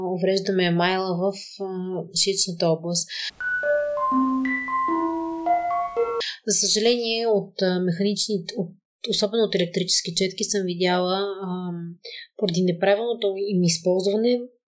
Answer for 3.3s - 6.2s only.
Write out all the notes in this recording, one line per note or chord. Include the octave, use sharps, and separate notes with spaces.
F#6
D5
C6
C4
B6
C6
E4
F5
C#6
A#4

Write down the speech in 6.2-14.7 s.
За съжаление, от а, механични, от особено от електрически четки, съм видяла а, поради неправилното им използване